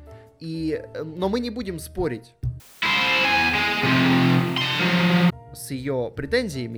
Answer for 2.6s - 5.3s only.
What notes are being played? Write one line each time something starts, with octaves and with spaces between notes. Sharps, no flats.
E4 C5
E2 G#5
G#3
C3 F3
D4 C6
F3 F#3